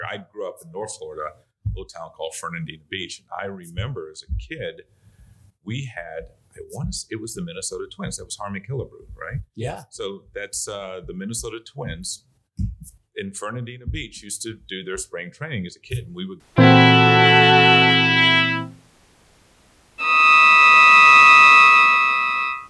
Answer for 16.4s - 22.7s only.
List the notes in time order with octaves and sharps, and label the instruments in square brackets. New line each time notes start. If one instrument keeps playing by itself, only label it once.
[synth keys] A#2 E3 C4 [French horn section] E4 [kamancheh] F#4 A4
[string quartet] B5 C#6 D#6 E6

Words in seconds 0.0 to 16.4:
I grew up in North Florida, a little town called Fernandina Beach, and I remember as a kid we had I want to. It was the Minnesota Twins. That was Harmon Killebrew, right? Yeah. So that's uh, the Minnesota Twins in Fernandina Beach used to do their spring training as a kid, and we would